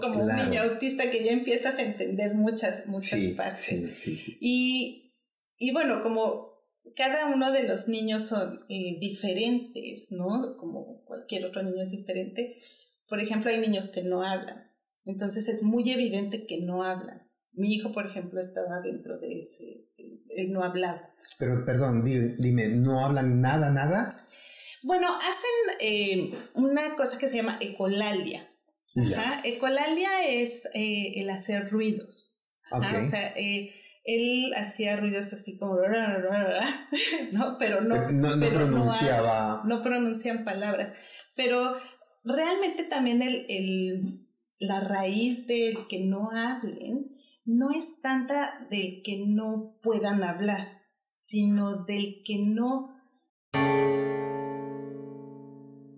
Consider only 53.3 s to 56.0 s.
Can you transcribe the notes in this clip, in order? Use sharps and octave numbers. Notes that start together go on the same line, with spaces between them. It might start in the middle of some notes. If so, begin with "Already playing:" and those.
C#3 A3 D5 G5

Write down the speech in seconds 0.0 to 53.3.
Como un niño autista que ya empiezas a entender muchas muchas partes. y y bueno, como cada uno de los niños son eh, diferentes, ¿no? Como cualquier otro niño es diferente. Por ejemplo, hay niños que no hablan. Entonces es muy evidente que no hablan. Mi hijo, por ejemplo, estaba dentro de ese, él no hablaba. Pero, perdón, dime, ¿no hablan nada, nada? Bueno, hacen eh, una cosa que se llama ecolalia. Ajá. Ecolalia es eh, el hacer ruidos. O sea, él hacía ruidos así como no pero no no, pronunciaba no, pronuncian palabras pero realmente también el, el, la raíz del que no hablen no es tanta del que no puedan hablar sino del que no